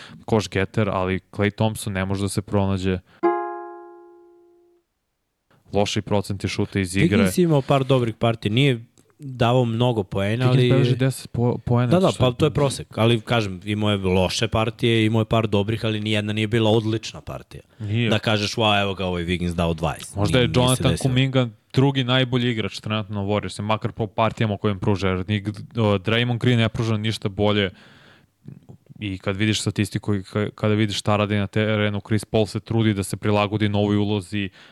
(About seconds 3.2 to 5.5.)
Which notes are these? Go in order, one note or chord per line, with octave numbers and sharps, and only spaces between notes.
F4 G#4